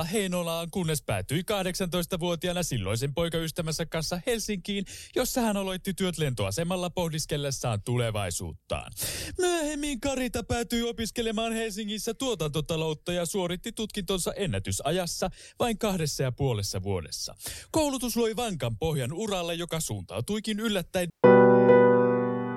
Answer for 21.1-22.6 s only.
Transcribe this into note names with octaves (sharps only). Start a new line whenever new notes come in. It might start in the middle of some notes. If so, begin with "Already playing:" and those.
B2 G3 B4
B4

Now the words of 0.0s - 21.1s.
Heinolaan, kunnes päätyi 18-vuotiaana silloisen poikaystävänsä kanssa Helsinkiin, jossa hän aloitti työt lentoasemalla pohdiskellessaan tulevaisuuttaan. Myöhemmin Karita päätyi opiskelemaan Helsingissä tuotantotaloutta ja suoritti tutkintonsa ennätysajassa vain kahdessa ja puolessa vuodessa. Koulutus loi vankan pohjan uralle, joka suuntautuikin yllättäen